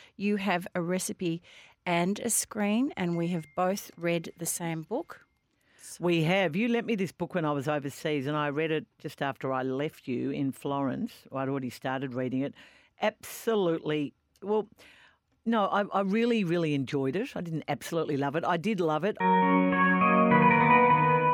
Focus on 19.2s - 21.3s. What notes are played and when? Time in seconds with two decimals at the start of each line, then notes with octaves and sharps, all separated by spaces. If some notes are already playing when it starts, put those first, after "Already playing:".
Already playing: F#3 A#4
19.42 C#4
19.72 F#3 C#5
20.01 A#3 D#5
20.31 D#3 B4
20.42 B4
20.51 A#4
20.60 B3
20.70 B4
20.90 D#3 B4